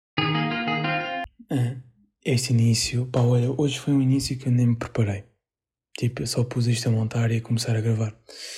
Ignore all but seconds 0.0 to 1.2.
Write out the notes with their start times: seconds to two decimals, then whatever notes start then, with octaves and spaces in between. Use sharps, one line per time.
0.18 D#3 G#4
0.35 A#3 G#4
0.51 A#3 F4
0.67 D#3 G#4
0.84 C4 F4
1.00 F4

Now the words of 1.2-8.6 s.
Ah, este início, pá, olha, hoje foi um início que eu nem me preparei. Tipo, eu só pus isto a montar e a começar a gravar.